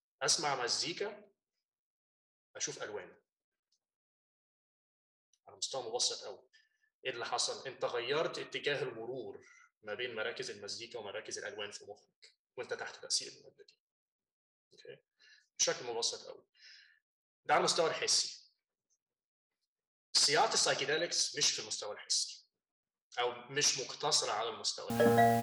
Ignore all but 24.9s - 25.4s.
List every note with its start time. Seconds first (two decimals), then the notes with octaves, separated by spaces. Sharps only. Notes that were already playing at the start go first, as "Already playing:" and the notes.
Already playing: A#2 A#3
25.00 A#4 D5
25.05 A#2
25.17 D5 F5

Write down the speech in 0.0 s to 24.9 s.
أسمع مزيكا أشوف ألوان. على مستوى مبسط قوي إيه اللي حصل؟ أنت غيرت اتجاه المرور ما بين مراكز المزيكا ومراكز الألوان في مخك. وانت تحت تأثير المادة دي. okay بشكل مبسط قوي ده على المستوى الحسي. سياقه ال psychedelics مش في المستوى الحسي. أو مش مقتصرة على المستوى